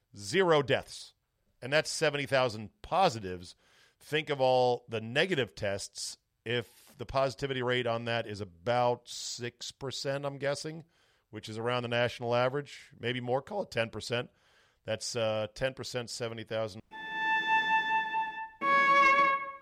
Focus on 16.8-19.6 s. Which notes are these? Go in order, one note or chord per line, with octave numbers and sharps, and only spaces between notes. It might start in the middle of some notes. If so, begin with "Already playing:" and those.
A5
C#5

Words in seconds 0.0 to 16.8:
zero deaths. And that's 70,000 positives. Think of all the negative tests. If the positivity rate on that is about 6%, I'm guessing, which is around the national average, maybe more, call it 10%. That's uh, 10%, 70,000.